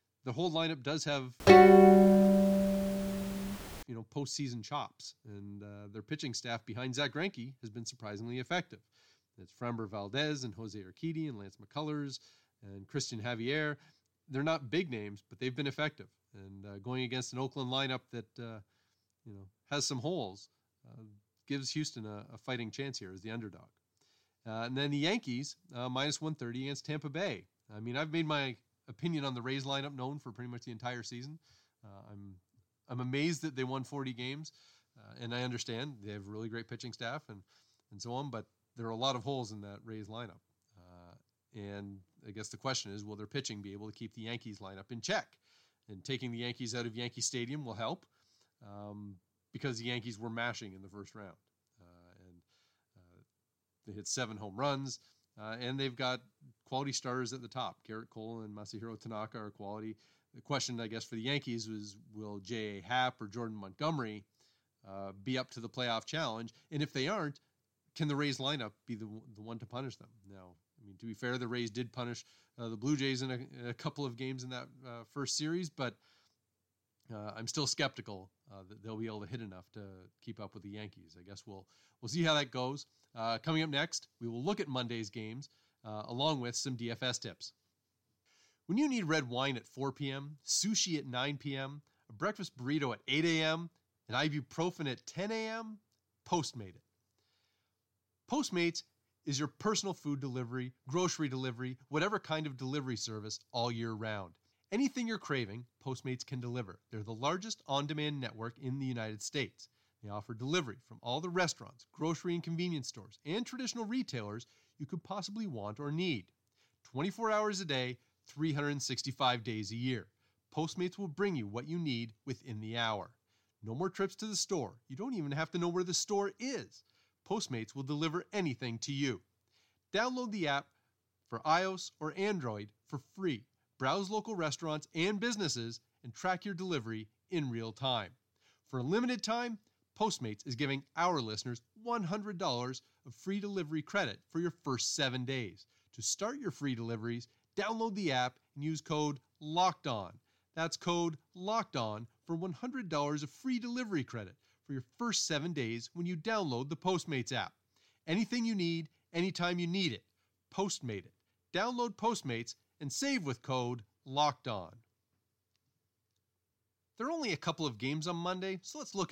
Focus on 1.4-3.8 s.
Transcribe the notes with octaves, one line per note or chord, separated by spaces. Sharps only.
G3 F#4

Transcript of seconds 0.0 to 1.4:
the whole lineup does have,